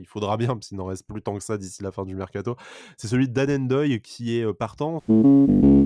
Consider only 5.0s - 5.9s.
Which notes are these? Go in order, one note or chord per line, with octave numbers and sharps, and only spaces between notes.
A2
C#3
G1
C#2